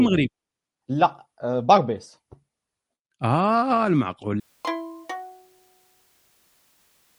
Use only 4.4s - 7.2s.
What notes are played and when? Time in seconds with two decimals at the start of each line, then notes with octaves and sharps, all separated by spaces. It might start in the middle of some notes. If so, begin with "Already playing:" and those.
4.65 E4 C6
5.09 F#4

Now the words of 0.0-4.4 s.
المغرب. لا آه، باربيس. آه المعقول.